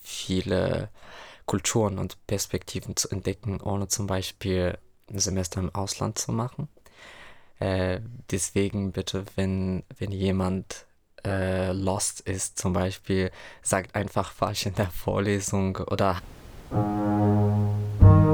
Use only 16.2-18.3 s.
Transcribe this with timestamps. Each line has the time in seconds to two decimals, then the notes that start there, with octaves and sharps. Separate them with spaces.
16.72 G#2
18.01 G2 D#3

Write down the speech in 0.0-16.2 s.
viele Kulturen und Perspektiven zu entdecken, ohne zum Beispiel ein Semester im Ausland zu machen. Äh, deswegen bitte, wenn, wenn jemand äh, lost ist, zum Beispiel, sagt einfach falsch in der Vorlesung oder